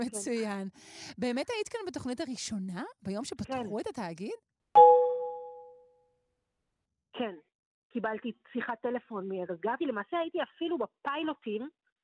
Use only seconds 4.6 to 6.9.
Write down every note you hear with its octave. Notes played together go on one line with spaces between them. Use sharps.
B4 G#5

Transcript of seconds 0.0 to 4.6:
מצוין. באמת היית כאן בתוכנית הראשונה? ביום שפתחו את התאגיד?